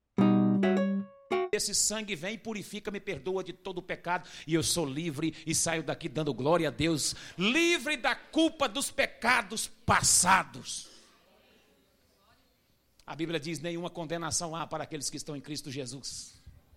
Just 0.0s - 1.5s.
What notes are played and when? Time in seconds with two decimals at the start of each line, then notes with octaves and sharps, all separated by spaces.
0.18 B2 G3 D#4
0.63 F#4 C#5 E5
0.77 C#5
1.32 F#4 F5 G5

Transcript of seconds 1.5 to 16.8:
Esse sangue vem, purifica, me perdoa de todo o pecado. E eu sou livre e saio daqui dando glória a Deus. Livre da culpa dos pecados passados. A Bíblia diz: nenhuma condenação há para aqueles que estão em Cristo Jesus.